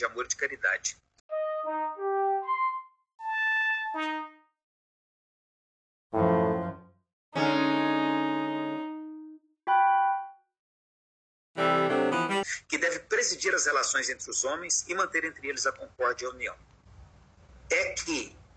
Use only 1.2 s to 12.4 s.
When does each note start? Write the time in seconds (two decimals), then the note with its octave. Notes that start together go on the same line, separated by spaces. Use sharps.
1.31 D#5
1.66 D#4
1.99 G4
2.44 C6
3.20 A5
3.94 D#4
6.14 F#2 A2 F3
7.35 D3 G#3 C#4 D#4
9.67 F#4 G5 B5 F#6
11.58 C3 E3 G3 A4
11.89 C3 F#3 A3 C4 D4
12.12 E3 F3 B3
12.29 G3